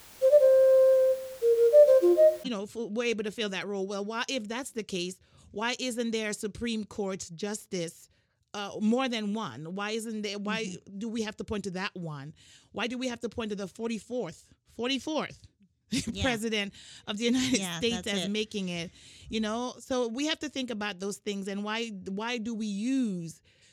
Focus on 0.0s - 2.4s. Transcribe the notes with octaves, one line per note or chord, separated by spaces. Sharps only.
C5
D5
C5
A#4
A#4
D5
C5
F4
D#5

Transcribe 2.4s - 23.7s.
You know, we're able to fill that role. Well, why, if that's the case, why isn't there a Supreme Court justice? Uh, more than one. Why isn't there? Why mm-hmm. do we have to point to that one? Why do we have to point to the forty fourth? Forty fourth president of the United Yeah, States as it. making it. You know, so we have to think about those things and why why do we use